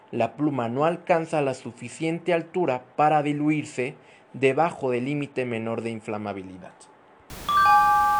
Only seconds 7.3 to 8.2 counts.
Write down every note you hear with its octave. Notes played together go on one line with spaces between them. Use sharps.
D6
G6
G#5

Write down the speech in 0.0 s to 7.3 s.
la pluma no alcanza la suficiente altura para diluirse debajo del límite menor de inflamabilidad.